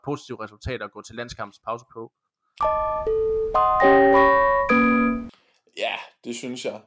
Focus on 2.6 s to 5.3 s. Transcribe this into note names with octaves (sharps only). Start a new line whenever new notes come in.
D#5 A5 D6
A4
D#5 F#5 C6 D#6
C#4 G4 C#5 G5 A#6
C#5 B5 C#6 A#6
A#3 C#4 B4 D#6 G#6 D7